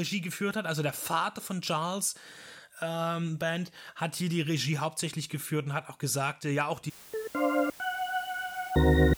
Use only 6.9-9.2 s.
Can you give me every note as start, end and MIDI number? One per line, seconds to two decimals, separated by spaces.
7.13 7.27 69
7.35 7.70 62
7.35 7.70 72
7.35 7.70 77
7.80 8.75 78
8.76 9.13 38
8.76 9.13 51
8.76 9.13 60
8.76 9.13 66
8.76 9.13 70
8.76 9.13 94